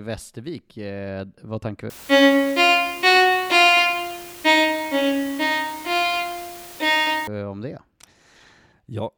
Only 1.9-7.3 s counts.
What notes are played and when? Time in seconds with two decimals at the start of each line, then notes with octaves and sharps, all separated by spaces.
2.10 C#4
2.57 F4
3.03 F#4
3.51 F4
4.45 D#4
4.92 C#4
5.39 D#4
5.87 F4
6.80 D#4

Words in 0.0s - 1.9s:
i Västervik. Eh, vad tänker